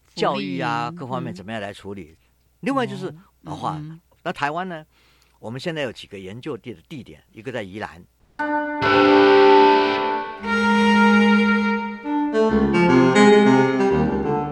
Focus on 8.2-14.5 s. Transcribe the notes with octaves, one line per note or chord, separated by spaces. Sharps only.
D4
A3 D4 G4 B4 C5
G#3 A#4
D4
A3
C#2
F3
C3
G#3
G#3
C3
G3
D#2
C#2
D3